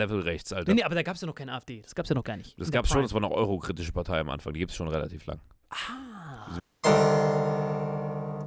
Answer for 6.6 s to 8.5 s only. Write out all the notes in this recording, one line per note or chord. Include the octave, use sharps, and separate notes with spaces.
C2 D3 D#3 C6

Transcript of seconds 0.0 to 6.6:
Level rechts, Alter. nee, nee, aber da gab es ja noch keine AfD. Das gab es ja noch gar nicht. Das gab schon, Prime. das war eine eurokritische Partei am Anfang. Die gibt es schon relativ lang. Ah,